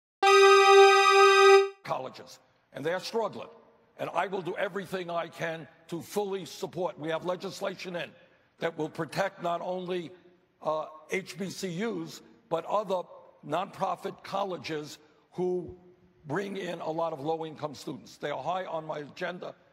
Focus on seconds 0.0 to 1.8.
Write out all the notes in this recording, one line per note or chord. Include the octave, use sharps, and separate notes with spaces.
G4 D#6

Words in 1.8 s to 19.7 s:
colleges, and they're struggling. And I will do everything I can to fully support. We have legislation in that will protect not only uh, HBCUs, but other nonprofit colleges who bring in a lot of low income students. They are high on my agenda,